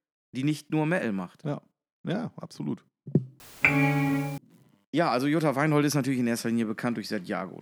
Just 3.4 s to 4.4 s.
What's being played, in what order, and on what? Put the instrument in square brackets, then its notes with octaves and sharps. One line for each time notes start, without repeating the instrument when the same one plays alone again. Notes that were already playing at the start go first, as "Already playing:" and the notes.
[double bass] D3 [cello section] C#4 [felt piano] D7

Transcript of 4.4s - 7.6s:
Ja, also Jutta Weinhold ist natürlich in erster Linie bekannt durch Santiago.